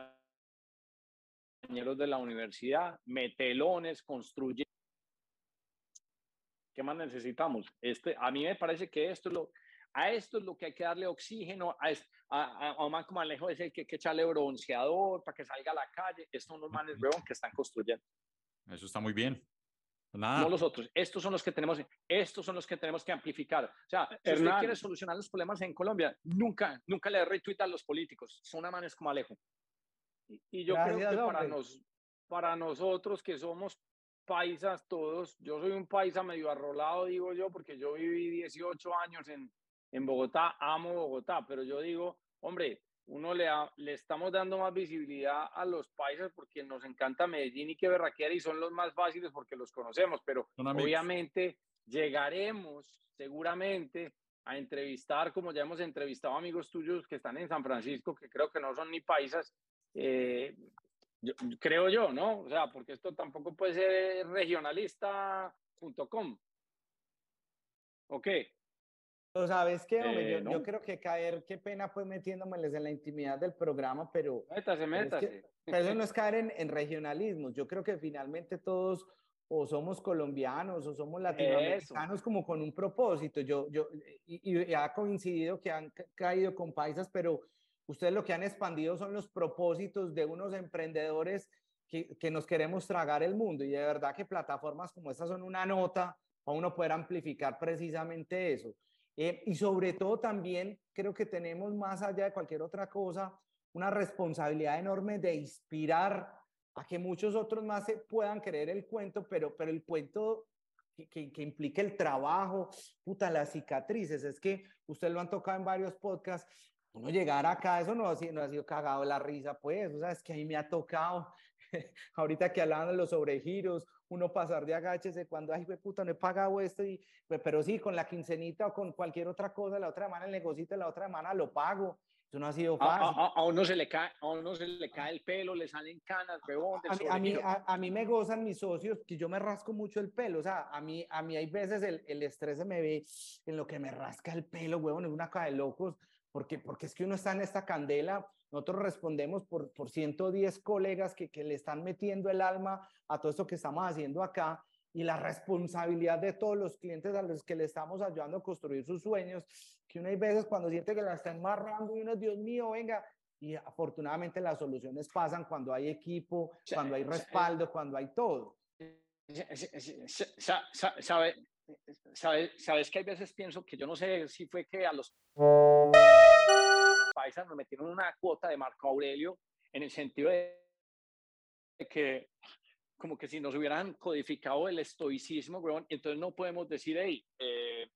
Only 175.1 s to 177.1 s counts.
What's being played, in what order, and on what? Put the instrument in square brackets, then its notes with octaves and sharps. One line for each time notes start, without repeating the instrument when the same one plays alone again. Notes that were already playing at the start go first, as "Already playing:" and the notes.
[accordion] D3
[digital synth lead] D#5 [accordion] E5
[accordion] G4 [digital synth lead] F#6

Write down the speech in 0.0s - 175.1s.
compañeros de la universidad, metelones, construyen. ¿Qué más necesitamos? Este, a mí me parece que esto es lo, a esto es lo que hay que darle oxígeno, a, a, a, a Alejo es el que hay que echarle bronceador para que salga a la calle. Estos son los manes, weón, que están construyendo. Eso está muy bien. Nada. No los otros. Estos son los que tenemos, estos son los que tenemos que amplificar. O sea, si usted quiere solucionar los problemas en Colombia, nunca, nunca le retweet a los políticos. Son manes como Alejo. Y, y yo creo que para, nos, para nosotros que somos paisas todos, yo soy un paisa medio arrolado, digo yo, porque yo viví 18 años en, en Bogotá, amo Bogotá, pero yo digo, hombre, uno le, le estamos dando más visibilidad a los paisas porque nos encanta Medellín y que Berraquera y son los más fáciles porque los conocemos, pero obviamente llegaremos seguramente a entrevistar, como ya hemos entrevistado amigos tuyos que están en San Francisco, que creo que no son ni paisas, eh, creo yo, ¿no? O sea, porque esto tampoco puede ser regionalista.com. ¿Ok? ¿Sabes qué, hombre? yo, eh, yo, creo que caer, qué pena pues metiéndomeles en la intimidad del programa, pero... Métase, métase. Pero, eso no es caer en, en regionalismo. Yo creo que finalmente todos o somos colombianos o somos latinoamericanos como con un propósito. Yo, yo, y, y, ha coincidido que han caído con paisas, pero ustedes lo que han expandido son los propósitos de unos emprendedores que, que nos queremos tragar el mundo. Y de verdad que plataformas como estas son una nota para uno poder amplificar precisamente eso. Eh, y sobre todo también creo que tenemos más allá de cualquier otra cosa una responsabilidad enorme de inspirar a que muchos otros más se puedan creer el cuento, pero, pero el cuento que, que, implique el trabajo, puta, las cicatrices, es que ustedes lo han tocado en varios podcasts, uno llegar acá, eso no ha sido, no ha sido cagado la risa, pues, o sea, es que a mí me ha tocado, ahorita que hablaban de los sobregiros, uno pasar de agáchese cuando, ay, puta, no he pagado esto, y, pero sí, con la quincenita o con cualquier otra cosa, la otra semana el negocito, la otra semana lo pago. Eso no ha sido fácil. A, a, a, uno, se le cae, a uno se le cae el pelo, le salen canas, huevón. A, mí, a, mí, me gozan mis socios que yo me rasco mucho el pelo. O sea, a mí, a mí hay veces el, el estrés se me ve en lo que me rasca el pelo, huevón, es una cara de locos. Porque, porque es que uno está en esta candela nosotros respondemos por, por 110 colegas que, que le están metiendo el alma a todo esto que estamos haciendo acá y la responsabilidad de todos los clientes a los que le estamos ayudando a construir sus sueños, que uno hay veces cuando siente que la están marrando y uno, Dios mío, venga, y afortunadamente las soluciones pasan cuando hay equipo, cuando hay respaldo, cuando hay todo. ¿Sabe, sabe, sabes que hay veces pienso que yo no sé si fue que a los